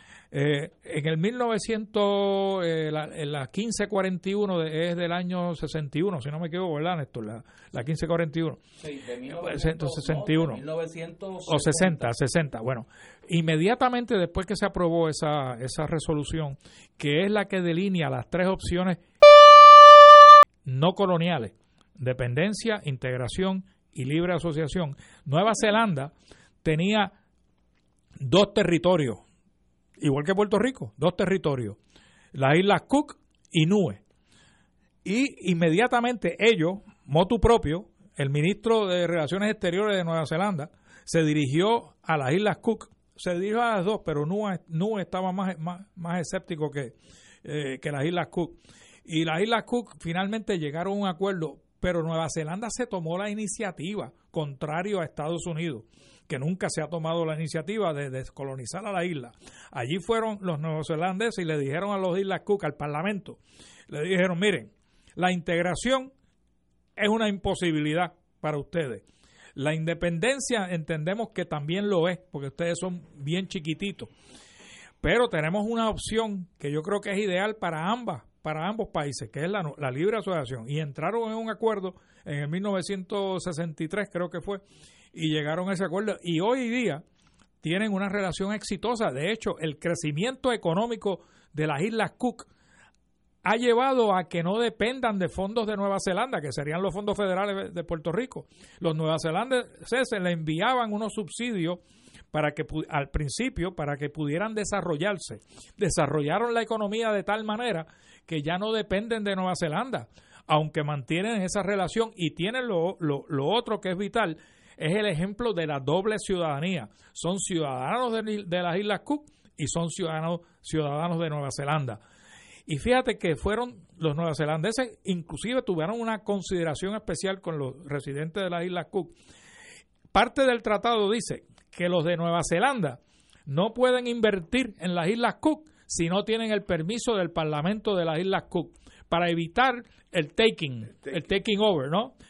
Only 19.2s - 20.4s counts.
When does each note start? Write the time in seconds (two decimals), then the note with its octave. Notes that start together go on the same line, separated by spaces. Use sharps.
19.22 D5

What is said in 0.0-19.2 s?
Eh, en el 1900, eh, la, en la 1541 es del año 61, si no me equivoco, ¿verdad, Néstor? La, la 1541. Sí, de 1961. o 60, 60. Bueno, inmediatamente después que se aprobó esa, esa resolución, que es la que delinea las tres opciones